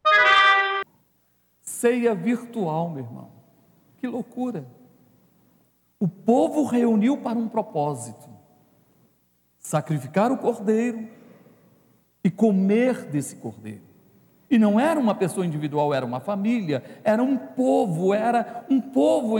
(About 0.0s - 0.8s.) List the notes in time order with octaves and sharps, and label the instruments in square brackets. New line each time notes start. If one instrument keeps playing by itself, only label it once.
[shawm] D#5
G#4
B4
G4